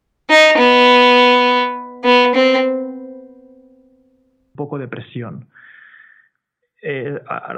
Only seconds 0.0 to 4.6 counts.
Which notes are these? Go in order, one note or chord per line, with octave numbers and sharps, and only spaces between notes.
D#4
B3
B3
C4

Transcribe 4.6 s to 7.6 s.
poco de presión. Eh,